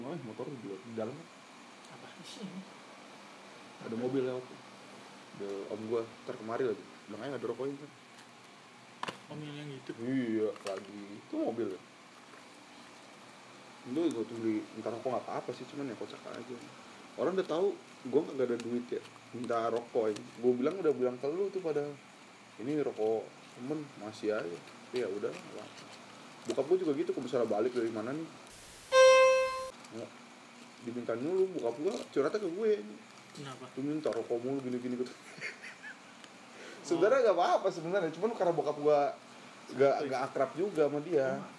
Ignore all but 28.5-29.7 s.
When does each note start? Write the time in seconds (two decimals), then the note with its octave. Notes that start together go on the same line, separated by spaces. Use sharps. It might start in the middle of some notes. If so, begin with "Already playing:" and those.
28.93 C5